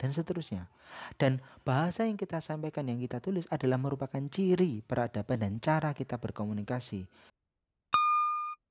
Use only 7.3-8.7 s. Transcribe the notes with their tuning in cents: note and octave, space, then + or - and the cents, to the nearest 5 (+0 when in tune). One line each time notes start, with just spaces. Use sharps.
D#6 -45